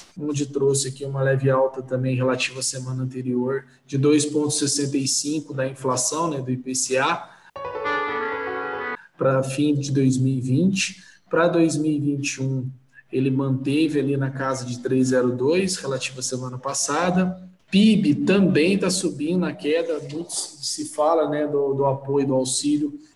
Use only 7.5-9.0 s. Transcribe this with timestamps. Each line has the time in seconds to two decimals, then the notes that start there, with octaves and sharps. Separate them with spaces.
7.56 C#5
7.65 B4
7.75 A4
7.85 D4 G#4
8.08 B3 A4
8.20 C#4
8.32 B4
8.47 F#4
8.63 G#4
8.73 B4
8.78 B3 A4